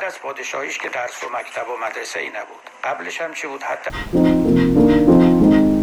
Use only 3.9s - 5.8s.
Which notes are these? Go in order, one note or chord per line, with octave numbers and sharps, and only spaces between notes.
F3 C4 D#4
C3 F3 A#3
D#3 A#3 D4
F3 C4 D#4
D#3 G#3 C4 D#4